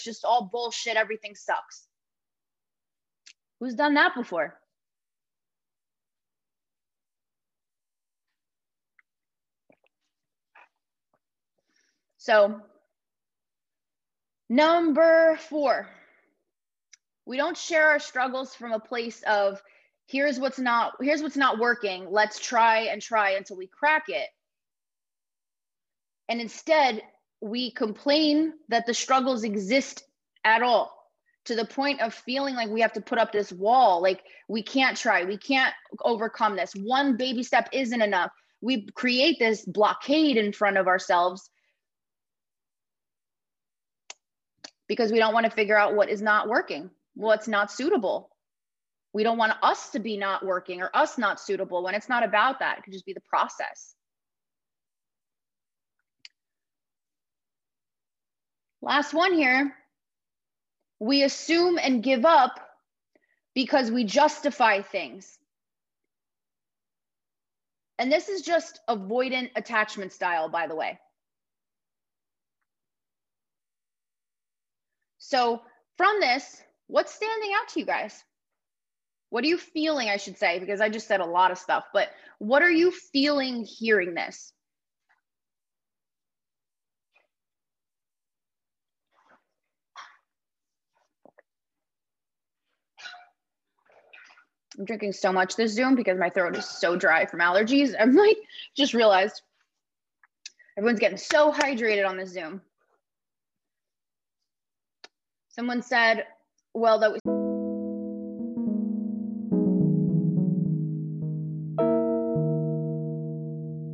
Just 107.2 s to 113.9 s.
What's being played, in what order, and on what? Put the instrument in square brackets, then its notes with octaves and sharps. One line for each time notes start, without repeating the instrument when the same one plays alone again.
[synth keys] G#3 [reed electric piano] B3 E4 B4 E5
[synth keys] A#3
A#3
G#3
[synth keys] F#3 [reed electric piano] G#3 B3 D#4 G#4
[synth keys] F#3
D#3
E3
F#3
D#3
D#3
[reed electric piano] A#3 E4 A#4 E5
[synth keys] D#3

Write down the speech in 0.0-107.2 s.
just all bullshit. Everything sucks. Who's done that before? So, number four, we don't share our struggles from a place of here's what's not here's what's not working. Let's try and try until we crack it. And instead, we complain that the struggles exist at all to the point of feeling like we have to put up this wall like we can't try we can't overcome this one baby step isn't enough we create this blockade in front of ourselves because we don't want to figure out what is not working, what's not suitable. We don't want us to be not working or us not suitable when it's not about that. It could just be the process. Last one here. We assume and give up because we justify things. And this is just avoidant attachment style, by the way. So, from this, what's standing out to you guys? What are you feeling, I should say, because I just said a lot of stuff, but what are you feeling hearing this? I'm drinking so much this Zoom because my throat is so dry from allergies. I'm like, just realized everyone's getting so hydrated on this Zoom. Someone said, well, that